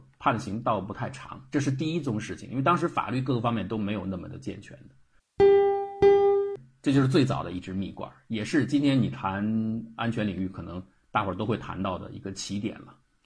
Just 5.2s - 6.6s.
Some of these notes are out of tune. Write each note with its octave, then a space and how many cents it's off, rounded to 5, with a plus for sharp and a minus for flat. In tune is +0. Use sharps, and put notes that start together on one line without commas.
G4 +25
G4 +35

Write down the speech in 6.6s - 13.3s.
这就是最早的一支蜜罐，也是今天你谈安全领域可能大伙儿都会谈到的一个起点了。